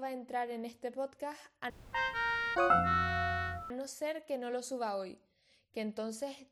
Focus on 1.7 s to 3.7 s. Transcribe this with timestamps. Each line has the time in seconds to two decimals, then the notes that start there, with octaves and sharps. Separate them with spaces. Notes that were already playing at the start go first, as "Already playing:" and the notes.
1.94 C5 A#5 G6
2.14 A#4
2.56 F4 C#5 F#5 D#6
2.70 F2 F5 E6
2.85 F#4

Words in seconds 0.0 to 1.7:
va a entrar en este podcast a